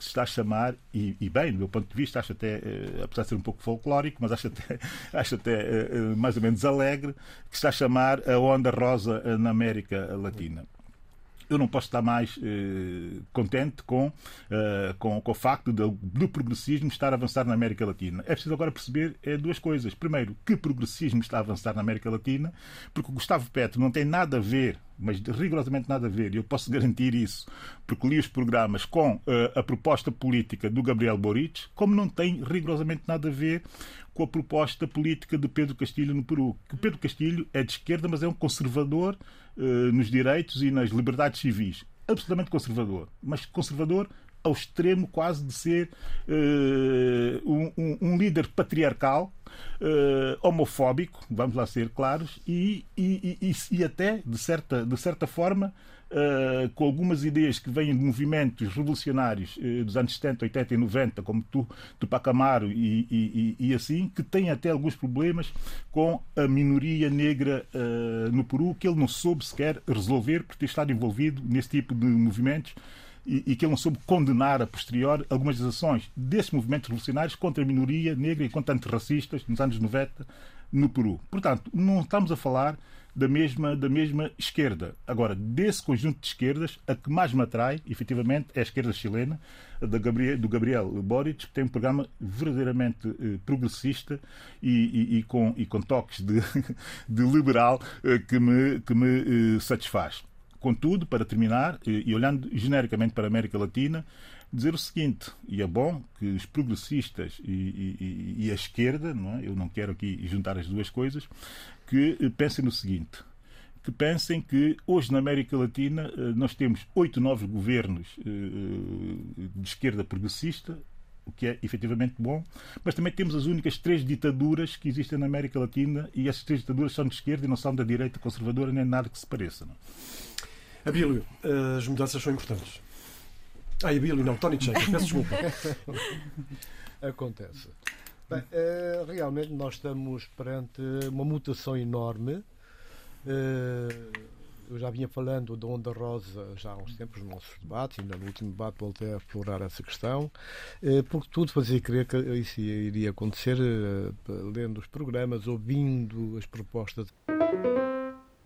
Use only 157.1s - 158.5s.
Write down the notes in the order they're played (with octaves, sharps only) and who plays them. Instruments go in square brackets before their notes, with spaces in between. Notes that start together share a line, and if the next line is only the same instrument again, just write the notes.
[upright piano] D#4
E4
F#3
B3
C4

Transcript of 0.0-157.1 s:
se está a chamar, e, e bem, do meu ponto de vista, acho até, apesar de ser um pouco folclórico, mas acho até, acho até mais ou menos alegre, que está a chamar a onda rosa na América Latina eu não posso estar mais eh, contente com, eh, com, com, o facto do, do, progressismo estar a avançar na América Latina. É preciso agora perceber é, duas coisas. Primeiro, que progressismo está a avançar na América Latina, porque o Gustavo Petro não tem nada a ver mas rigorosamente nada a ver, e eu posso garantir isso, porque li os programas com uh, a proposta política do Gabriel Boric, como não tem rigorosamente nada a ver com a proposta política de Pedro Castilho no Peru. Que Pedro Castilho é de esquerda, mas é um conservador uh, nos direitos e nas liberdades civis. Absolutamente conservador. Mas conservador ao extremo quase de ser uh, um, um, um, líder patriarcal, uh, homofóbico, vamos lá ser claros, e, e, e, e, até, de certa, de certa forma, uh, com algumas ideias que vêm de movimentos revolucionários dos anos 70, 80 e 90, como tu, Tupac Amaro e, e, assim, que têm até alguns problemas com a minoria negra no Peru, que ele não soube sequer resolver por ter estado envolvido nesse tipo de movimentos e, e, que ele não soube condenar a posterior algumas das ações desses movimentos revolucionários contra a minoria negra e contra antirracistas nos anos 90 no Peru. Portanto, não estamos a falar da mesma, da mesma esquerda. Agora, desse conjunto de esquerdas, a que mais me atrai, efetivamente, é a esquerda chilena, Gabriel, do Gabriel Boric, que tem um programa verdadeiramente eh, progressista e, e, e, com, e com toques de, de liberal eh, que me, que me eh, satisfaz. Contudo, para terminar, e olhando genericamente para a América Latina, dizer o seguinte, e é bom que os progressistas e, e, e a esquerda, não é? eu não quero aqui juntar as duas coisas, que pensem no seguinte, que pensem que hoje na América Latina nós temos oito, nove governos de esquerda progressista o que é efetivamente bom, mas também temos as únicas três ditaduras que existem na América Latina e essas três ditaduras são de esquerda e não são da direita conservadora nem nada que se pareça. Não? Abílio, as mudanças são importantes. Ah, Abílio, não, Tony Checa, peço desculpa. Acontece. Bem, eh, realmente nós estamos perante uma mutação enorme. Eh, eu já vinha falando da Onda Rosa já há uns tempos nos nossos debates, ainda no último debate voltei a explorar essa questão, eh, porque tudo fazia crer que isso iria acontecer, lendo os programas, ouvindo as propostas